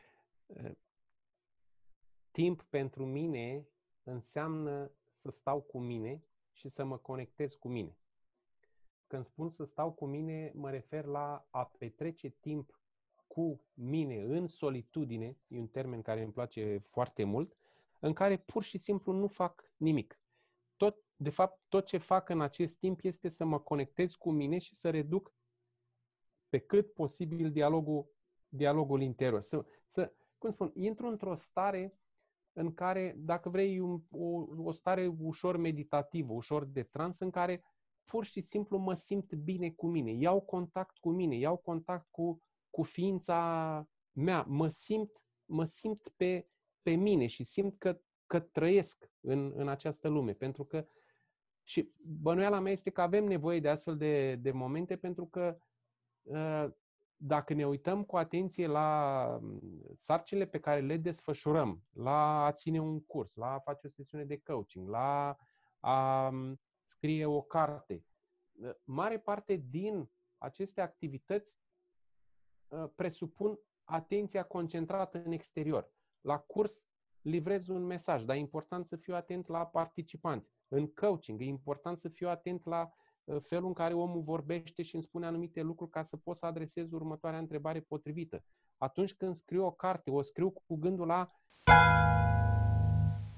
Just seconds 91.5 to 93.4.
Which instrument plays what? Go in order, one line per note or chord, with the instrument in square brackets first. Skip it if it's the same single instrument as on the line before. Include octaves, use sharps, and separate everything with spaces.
[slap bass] G#1 D#2 [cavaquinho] B4 F5 G#5